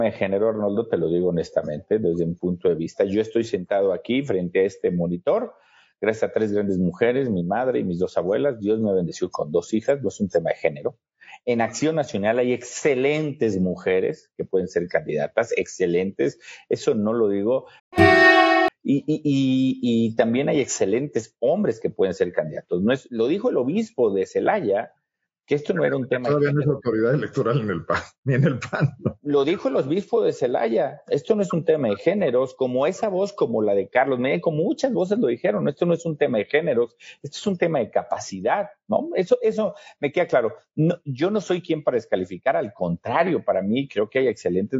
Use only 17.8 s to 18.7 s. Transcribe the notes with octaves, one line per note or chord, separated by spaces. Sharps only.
E4 F#4 G4